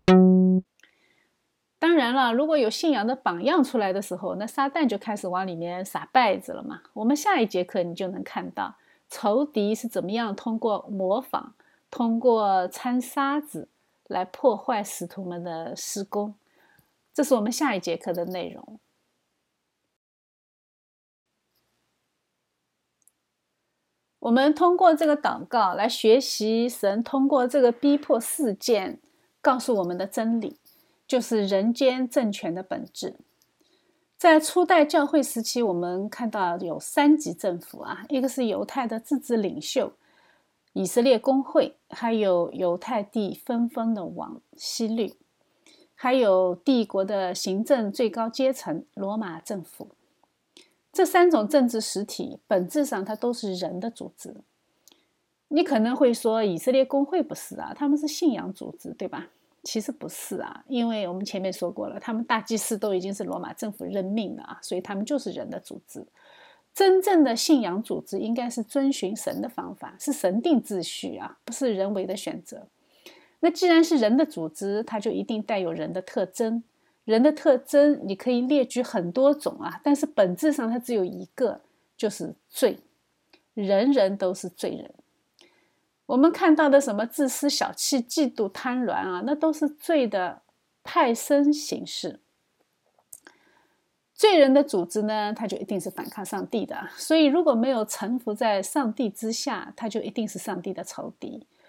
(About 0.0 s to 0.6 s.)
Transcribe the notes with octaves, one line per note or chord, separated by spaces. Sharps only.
F#3